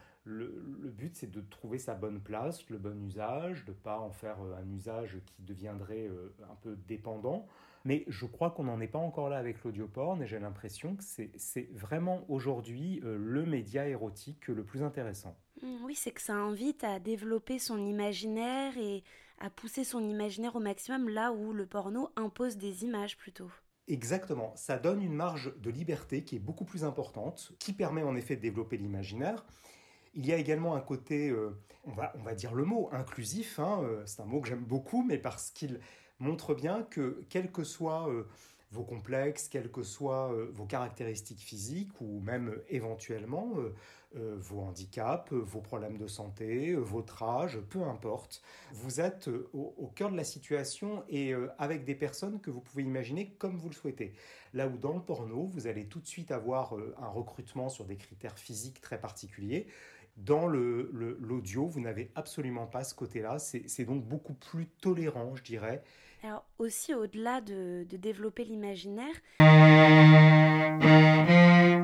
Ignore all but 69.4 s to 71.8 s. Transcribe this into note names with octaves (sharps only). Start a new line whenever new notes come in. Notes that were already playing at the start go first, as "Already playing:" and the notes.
Already playing: D#3
D#3
F3